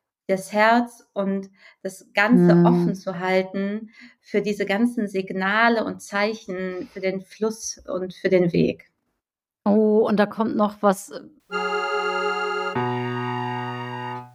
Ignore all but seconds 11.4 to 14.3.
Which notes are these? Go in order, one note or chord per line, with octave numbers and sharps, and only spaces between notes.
F#3 G#4 F6
B2 A#5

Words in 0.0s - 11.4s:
das Herz und das Ganze mhm. offen zu halten für diese ganzen Signale und Zeichen, für den Fluss und für den Weg. Oh, und da kommt noch was